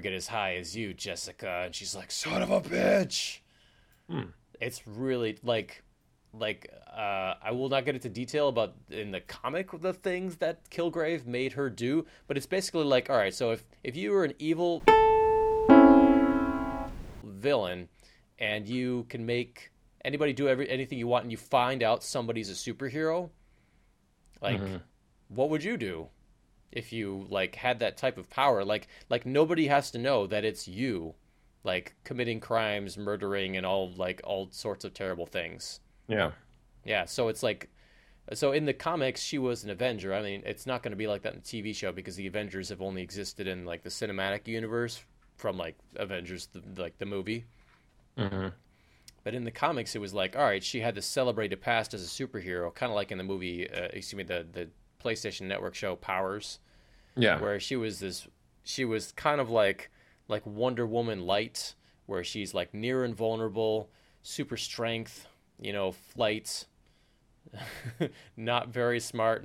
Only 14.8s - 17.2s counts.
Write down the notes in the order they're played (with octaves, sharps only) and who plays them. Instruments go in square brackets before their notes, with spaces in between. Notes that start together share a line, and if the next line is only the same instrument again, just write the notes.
[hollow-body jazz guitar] A4
[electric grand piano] C4 C#4 E4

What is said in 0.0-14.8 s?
get as high as you Jessica. And she's like son of a bitch. It's really like like uh, I will not get into detail about in the comic the things that Kilgrave made her do, but it's basically like all right, so if if you were an evil